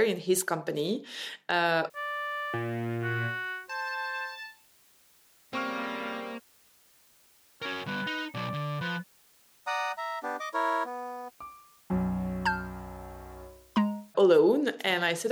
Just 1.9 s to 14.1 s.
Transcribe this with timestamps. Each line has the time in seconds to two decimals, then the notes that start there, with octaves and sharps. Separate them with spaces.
1.96 D5
2.54 A#2
3.03 F#4
3.69 C5 A5
5.53 F2 C#3 G3 A#3 C4 C#6 F6
7.62 C#4 F#4 A#4
7.87 G3 B3 B4
8.07 D#4
8.34 B2 F#3 D5
8.53 D3
8.81 F3 B4
9.67 D5 F#5 A#5 D#6
9.98 E5 A#5
10.23 B3 D4 G4
10.40 D#5 D6
10.54 E4 A#4 C#5
10.85 B3
11.40 D6
11.90 B1 F#2
12.45 A5 F6 G6
13.76 G#3 A#5